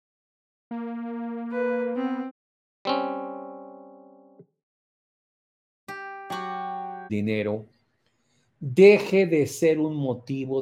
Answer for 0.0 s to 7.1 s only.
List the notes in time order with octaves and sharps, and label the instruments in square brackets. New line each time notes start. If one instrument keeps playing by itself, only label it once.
[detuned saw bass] A#3
[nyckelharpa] B4
[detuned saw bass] B3 [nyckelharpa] C4
[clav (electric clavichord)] G3 C4 C#4
[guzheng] G4
[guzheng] F#3 F#4 [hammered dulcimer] G4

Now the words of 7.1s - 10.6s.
dinero deje de ser un motivo